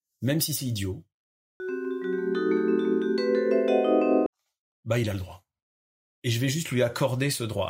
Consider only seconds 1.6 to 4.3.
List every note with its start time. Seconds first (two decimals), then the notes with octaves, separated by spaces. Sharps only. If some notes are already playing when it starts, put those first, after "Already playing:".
Already playing: F#4
1.68 C4 G4
1.85 C4
1.91 F#4
2.02 F#3 F#4
2.13 G4
2.18 A3
2.35 D#4 F#4 A4
2.51 A3
2.57 G4
2.68 C4
2.79 F#4
2.85 A3
3.02 F#4 G4
3.18 C4 G4 B4
3.35 F#4 A4 C5
3.51 C4 C5 E5
3.68 F#4 D#5 F#5
3.84 D#4
4.01 C4